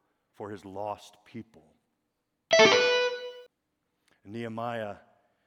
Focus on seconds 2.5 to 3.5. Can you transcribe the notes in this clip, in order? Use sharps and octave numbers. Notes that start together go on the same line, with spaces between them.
E5
A4
G4
B4